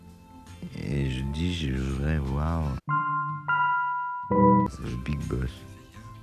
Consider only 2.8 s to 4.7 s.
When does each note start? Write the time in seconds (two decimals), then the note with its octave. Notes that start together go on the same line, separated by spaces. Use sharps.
2.88 D3 C6 F6
3.48 B5 F6
4.30 F2 B2 G3 D#4 B4 B5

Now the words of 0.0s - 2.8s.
et je dis je voudrais voir